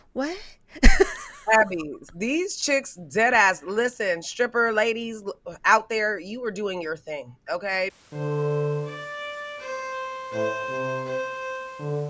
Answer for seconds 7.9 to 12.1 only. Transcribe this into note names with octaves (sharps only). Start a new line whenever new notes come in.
D3 C5
D5
C5
A2 C5
C3
C5
D3